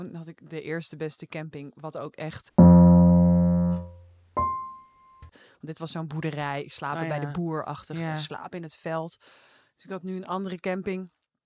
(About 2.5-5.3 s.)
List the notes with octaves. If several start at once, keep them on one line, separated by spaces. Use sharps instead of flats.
F2
C6